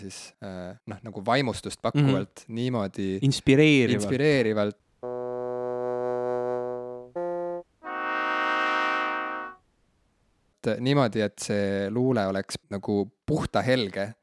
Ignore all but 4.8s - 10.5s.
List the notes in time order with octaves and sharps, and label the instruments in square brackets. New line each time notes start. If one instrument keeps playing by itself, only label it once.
[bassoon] B2
F3
[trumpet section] A#3 C4 D#4 F#4